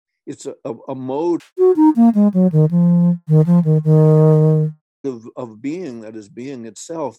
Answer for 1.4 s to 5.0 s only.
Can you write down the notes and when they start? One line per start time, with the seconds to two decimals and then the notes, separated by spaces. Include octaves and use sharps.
1.58 F#4
1.76 D#4
1.96 A#3
2.15 G#3
2.34 F#3
2.52 D#3
2.71 F3
3.28 D#3
3.46 F3
3.65 D#3
3.84 D#3